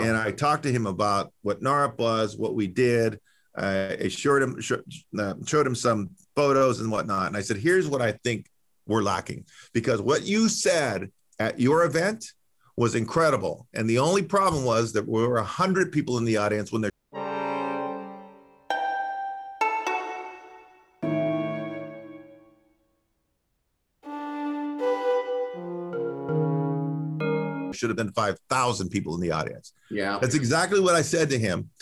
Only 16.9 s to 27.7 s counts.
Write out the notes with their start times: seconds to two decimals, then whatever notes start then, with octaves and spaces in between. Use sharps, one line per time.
17.14 C#3 G3 C#4 A4 C5 A#5
18.70 G5
19.61 A4
19.87 F#4
21.03 A2 D#3 D#4 C#5 E5 D7
24.07 D4
24.80 G4 B4
25.54 F3
25.93 C#3 A#4
26.29 D#3 A#4
27.20 G3 C#4 A#4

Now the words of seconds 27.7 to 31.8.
should have been 5,000 people in the audience. Yeah. That's exactly what I said to him.